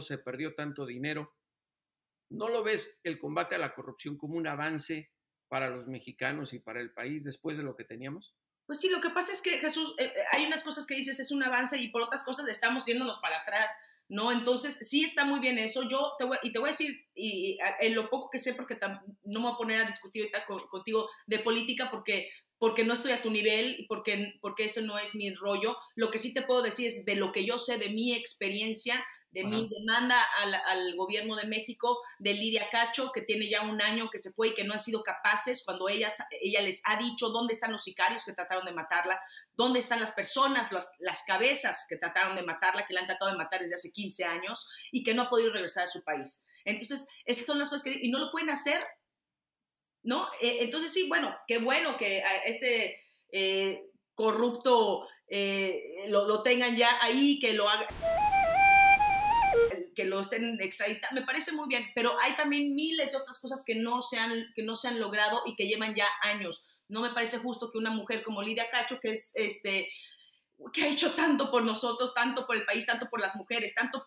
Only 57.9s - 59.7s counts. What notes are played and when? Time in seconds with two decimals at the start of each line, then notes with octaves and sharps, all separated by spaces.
58.02 E5
58.18 G#5
58.31 G5
58.44 E5
58.56 G5
58.99 G#5
59.10 G5
59.20 G#5
59.31 A#5
59.42 G5
59.53 A#4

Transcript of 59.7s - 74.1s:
que lo estén extraditando, me parece muy bien, pero hay también miles de otras cosas que no, se han, que no se han logrado y que llevan ya años. No me parece justo que una mujer como Lidia Cacho, que es este que ha hecho tanto por nosotros, tanto por el país, tanto por las mujeres, tanto